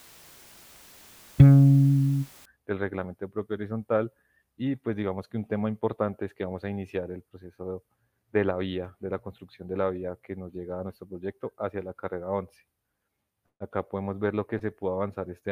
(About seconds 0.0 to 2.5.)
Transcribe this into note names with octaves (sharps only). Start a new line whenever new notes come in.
C#3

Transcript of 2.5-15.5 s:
del reglamento propio horizontal y pues digamos que un tema importante es que vamos a iniciar el proceso de la vía, de la construcción de la vía que nos llega a nuestro proyecto hacia la carrera 11. Acá podemos ver lo que se pudo avanzar este